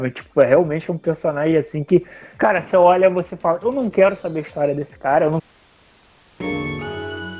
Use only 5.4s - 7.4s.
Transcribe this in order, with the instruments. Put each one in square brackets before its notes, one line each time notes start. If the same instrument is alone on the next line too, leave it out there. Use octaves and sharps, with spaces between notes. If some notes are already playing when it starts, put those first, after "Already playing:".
[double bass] G#1 E2 [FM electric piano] D3 G#3 A#3 [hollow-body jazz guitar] F#3 D4 [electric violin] C#6
[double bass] F#2 E4 [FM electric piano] G#4 [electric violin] F#6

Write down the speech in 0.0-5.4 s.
Mas, tipo, é realmente um personagem assim que, cara, você olha você fala, eu não quero saber a história desse cara, eu não